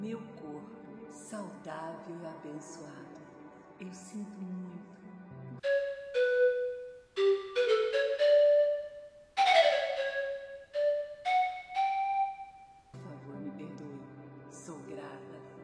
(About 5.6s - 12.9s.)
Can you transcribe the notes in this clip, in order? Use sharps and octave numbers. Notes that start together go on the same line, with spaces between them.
C#5
B4
G4
B4
A4
C#5
D5
G5
F#5
E5
D5
C#5
C#5
D5
F#5
G5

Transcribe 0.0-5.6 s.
Meu corpo saudável e abençoado. Eu sinto muito, por